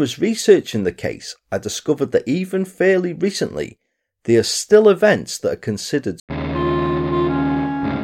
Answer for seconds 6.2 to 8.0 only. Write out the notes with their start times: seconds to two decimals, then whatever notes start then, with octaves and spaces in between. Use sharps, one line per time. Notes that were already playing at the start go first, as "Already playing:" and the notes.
6.30 D#2 C#3
6.55 F4
7.12 F4
7.29 C#4
7.83 D2 G#2 C#3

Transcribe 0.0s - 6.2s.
was researching the case, I discovered that even fairly recently, there are still events that are considered